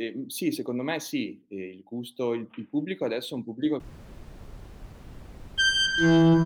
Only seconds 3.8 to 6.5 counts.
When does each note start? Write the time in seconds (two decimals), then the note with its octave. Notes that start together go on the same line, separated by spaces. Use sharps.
5.58 G6
6.00 E3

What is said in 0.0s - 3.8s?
Eh, sì, secondo me sì, eh, il gusto, il, il, pubblico adesso è un pubblico